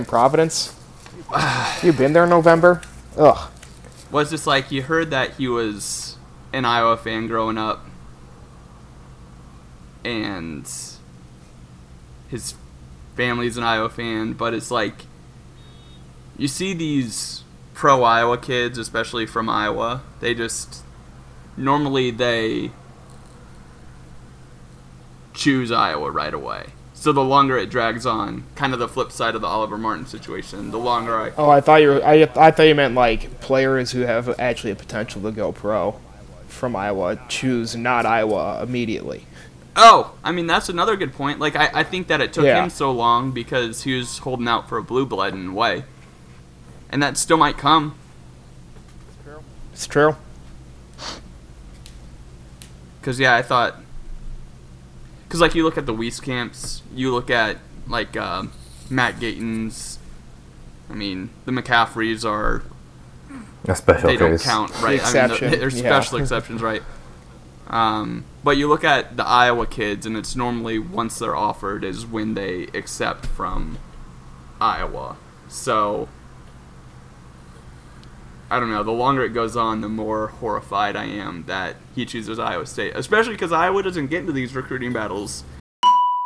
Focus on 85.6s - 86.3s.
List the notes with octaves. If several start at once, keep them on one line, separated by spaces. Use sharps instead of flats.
B5